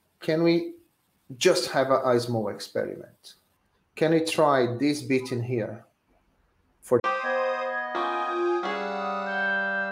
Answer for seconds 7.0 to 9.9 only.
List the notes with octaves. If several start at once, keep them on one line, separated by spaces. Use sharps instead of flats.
G4 C5 G5 D#6
B3 D#5 G#6
A#3 C#4 F4 G5 G#5 D#6
G3 C#4 G#4 F5 F#5 E6
D#6
G6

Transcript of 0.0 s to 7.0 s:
Can we just have a, a small experiment? Can we try this bit in here for